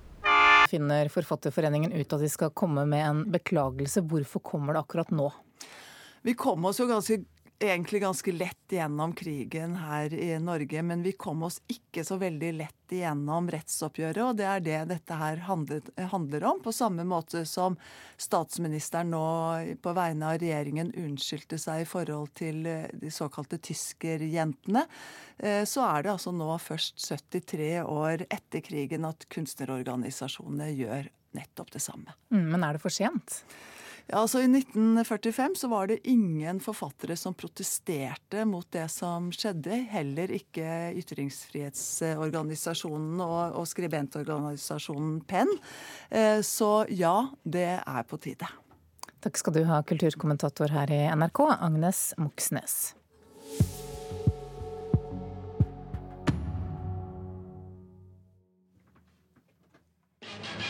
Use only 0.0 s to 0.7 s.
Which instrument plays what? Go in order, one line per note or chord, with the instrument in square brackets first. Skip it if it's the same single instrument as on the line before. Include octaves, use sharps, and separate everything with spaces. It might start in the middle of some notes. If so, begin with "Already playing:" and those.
[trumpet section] D4 F4 G#4 D5